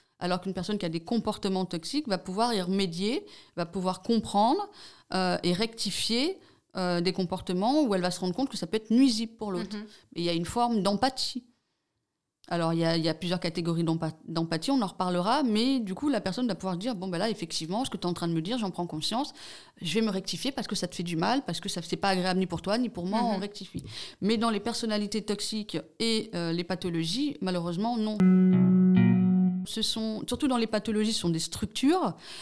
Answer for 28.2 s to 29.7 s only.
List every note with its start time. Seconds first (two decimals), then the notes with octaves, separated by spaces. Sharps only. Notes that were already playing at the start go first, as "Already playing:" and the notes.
Already playing: F#3
28.53 C2
28.97 A#2